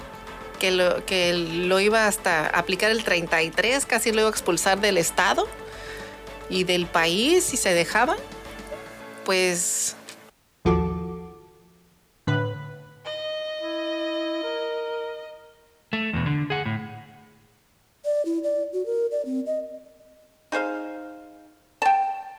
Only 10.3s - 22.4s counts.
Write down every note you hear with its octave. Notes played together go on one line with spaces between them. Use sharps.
A1 D#2 F3 F#4 A4 D6
A2 D3 B4 B5 F#6
D#5
E4
A#4
A3
E2 B2
D3
G#4 F#5
A2
D5
E4
D5
F#4
A#4
D5
C4
D#5
D#4 G#4 C5 F5
G5 A5